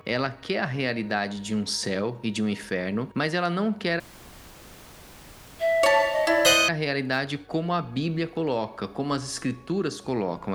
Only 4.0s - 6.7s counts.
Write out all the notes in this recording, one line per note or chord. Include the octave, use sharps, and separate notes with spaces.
E5
C#5 A5
D#5
E4 D5
C5 D#5 F#5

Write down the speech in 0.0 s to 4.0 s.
Ela quer a realidade de um céu e de um inferno, mas ela não quer